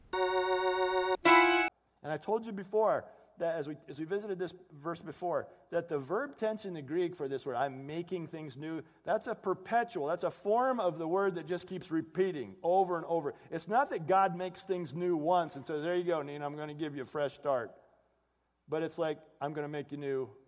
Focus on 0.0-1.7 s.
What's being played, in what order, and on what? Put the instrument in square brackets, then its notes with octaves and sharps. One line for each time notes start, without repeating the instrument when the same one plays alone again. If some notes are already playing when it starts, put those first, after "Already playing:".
[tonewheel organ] F#4 C#5 A#5
[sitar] E4 [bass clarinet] F4 [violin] F#5 G#5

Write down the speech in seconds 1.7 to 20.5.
And I told you before that as we, as we visited this verse before, that the verb tense in the Greek for this word, I'm making things new, that's a perpetual, that's a form of the word that just keeps repeating over and over. It's not that God makes things new once and says, There you go, Nina, I'm going to give you a fresh start. But it's like, I'm going to make you new,